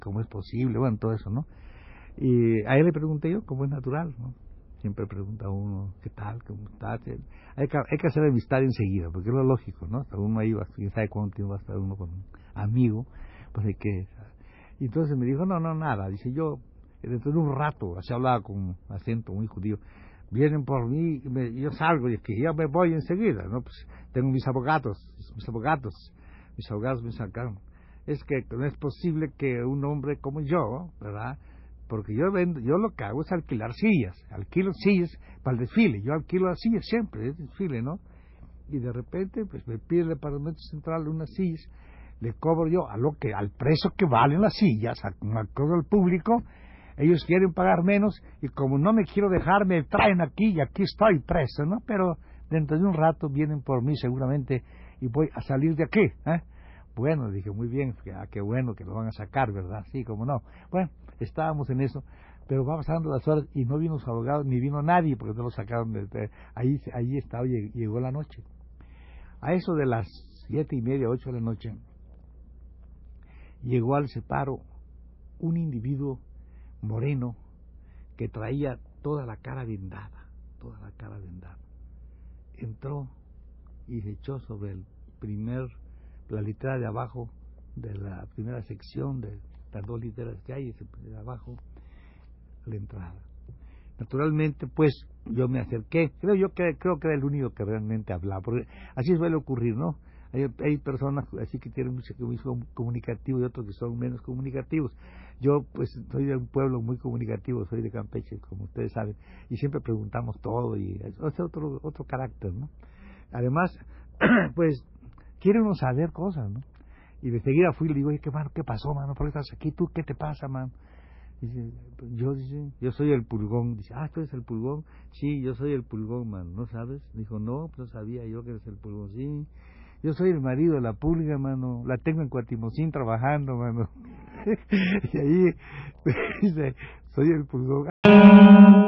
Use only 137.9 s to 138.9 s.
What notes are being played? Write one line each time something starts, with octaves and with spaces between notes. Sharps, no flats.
G3 G#3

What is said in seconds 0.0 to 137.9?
¿Cómo es posible? Bueno, todo eso, ¿no? Y a él le pregunté yo, ¿cómo es natural, ¿no? siempre pregunta uno, ¿qué tal? ¿Cómo estás? Hay que, hay que hacer amistad enseguida, porque es lo lógico, ¿no? Hasta uno ahí, quién sabe cuánto tiempo va a estar uno con un amigo, pues hay que... Y entonces me dijo, no, no, nada, dice yo, dentro de un rato, así hablaba con acento muy judío, vienen por mí, me, yo salgo y es que ya me voy enseguida, ¿no? Pues tengo mis abogados, mis abogados, mis abogados me sacaron. Es que no es posible que un hombre como yo, ¿verdad?, porque yo vendo, yo lo que hago es alquilar sillas, alquilo sillas para el desfile, yo alquilo las sillas siempre, es desfile, ¿no? Y de repente, pues me pide el departamento central unas sillas, le cobro yo a lo que, al precio que valen las sillas, a, todo el público, ellos quieren pagar menos y como no me quiero dejar, me traen aquí y aquí estoy preso, ¿no? Pero dentro de un rato vienen por mí seguramente y voy a salir de aquí, ¿eh? Bueno, dije, muy bien, ah, qué bueno que lo van a sacar, ¿verdad? Sí, como no. Bueno, estábamos en eso, pero va pasando las horas y no vino su abogado ni vino nadie porque no lo sacaron. De, ahí, ahí estaba, llegó la noche. A eso de las siete y media, ocho de la noche, llegó al separo un individuo moreno que traía toda la cara vendada, toda la cara vendada. Entró y se echó sobre el primer la litera de abajo de la primera sección de las dos literas que hay de abajo la entrada. Naturalmente pues yo me acerqué. Creo yo que creo que era el único que realmente hablaba porque así suele ocurrir no hay, personas así que tienen mucho comunicativo y otros que son menos comunicativos yo pues soy de un pueblo muy comunicativo soy de Campeche como ustedes saben y siempre preguntamos todo y es otro otro carácter no además pues quiere uno saber cosas, ¿no? Y de seguida fui y le digo, oye, ¿qué, mano, ¿qué pasó, mano? ¿Por qué estás aquí? ¿Tú qué te pasa, mano? Dice, yo, dice, yo soy el pulgón. Dice, ah, ¿tú eres el pulgón? Sí, yo soy el pulgón, mano, ¿no sabes? Dijo, no, pues no sabía yo que eres el pulgón. Sí, yo soy el marido de la pulga, mano. La tengo en Cuatimocín trabajando, mano. y ahí dice, soy el pulgón.